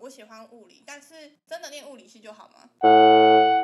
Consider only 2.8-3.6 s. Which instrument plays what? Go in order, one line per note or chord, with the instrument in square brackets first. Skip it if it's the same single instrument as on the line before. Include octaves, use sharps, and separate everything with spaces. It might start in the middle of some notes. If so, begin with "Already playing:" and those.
[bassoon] A2 [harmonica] F#5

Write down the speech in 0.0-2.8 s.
我喜欢物理，但是真的念物理系就好吗？